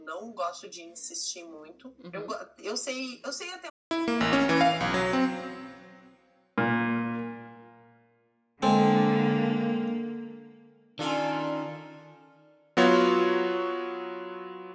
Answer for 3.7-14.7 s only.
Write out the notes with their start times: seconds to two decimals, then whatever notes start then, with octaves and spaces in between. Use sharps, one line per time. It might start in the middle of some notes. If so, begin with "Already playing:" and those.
3.91 E4
4.08 A#3
4.21 A1
4.33 C#4
4.49 E3
4.61 F5
4.80 B1
4.94 F#3
5.13 C4
6.58 A#2
8.62 D3 G#3 A#3 C4 A4
10.99 D#3 C#4 D4 F4 A4
12.77 F#3 B3 F4 F#4 C#5